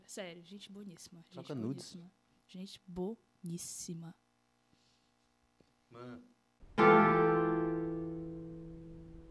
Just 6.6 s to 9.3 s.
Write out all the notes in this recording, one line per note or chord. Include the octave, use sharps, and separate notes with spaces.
E3 F4 G4 A4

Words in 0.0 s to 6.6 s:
Sério, gente boníssima. Gente Troca nudes. boníssima. Gente boníssima. Mano,